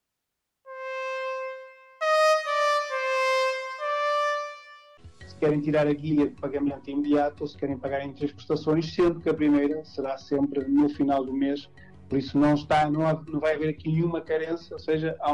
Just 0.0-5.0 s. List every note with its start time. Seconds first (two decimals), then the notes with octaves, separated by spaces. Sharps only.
0.68 C5
2.02 D#5
2.47 D5
2.92 C5
3.82 D5